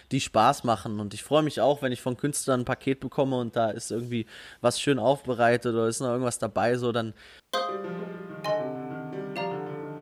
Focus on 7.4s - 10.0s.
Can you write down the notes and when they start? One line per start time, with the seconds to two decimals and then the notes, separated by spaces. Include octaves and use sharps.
7.53 G#3 C5 F5 C6 D#6 G6
7.69 G3
7.84 F3
7.99 G#3
8.14 G3
8.29 D#3
8.44 D3 D#5 G#5 C6
8.60 C3
8.75 D3
8.90 D#3
9.13 G3
9.36 F3 G4 D5 F5 A#5
9.51 D3
9.66 D3
9.81 D#3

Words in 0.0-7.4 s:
die Spaß machen. Und ich freue mich auch, wenn ich von Künstlern ein Paket bekomme und da ist irgendwie was schön aufbereitet oder ist noch irgendwas dabei, so, dann,